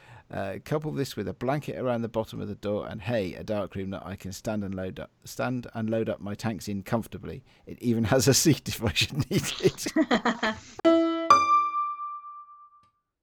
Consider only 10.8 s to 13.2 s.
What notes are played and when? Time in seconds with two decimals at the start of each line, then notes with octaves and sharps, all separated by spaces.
10.85 E4
11.30 D6